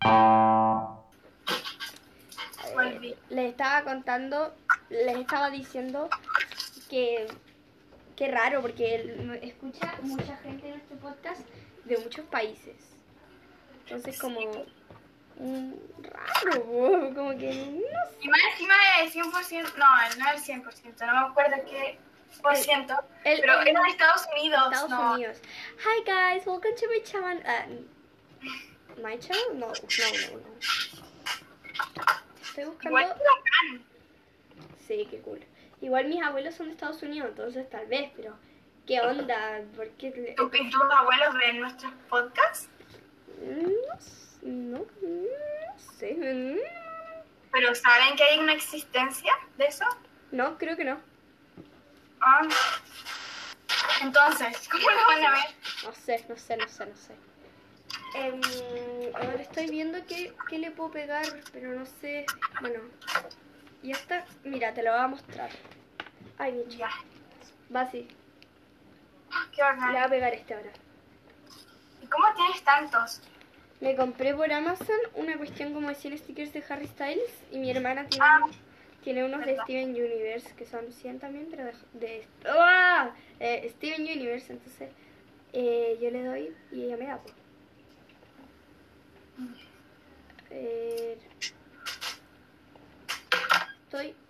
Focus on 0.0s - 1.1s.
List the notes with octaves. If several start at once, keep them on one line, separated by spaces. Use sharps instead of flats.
A2 G5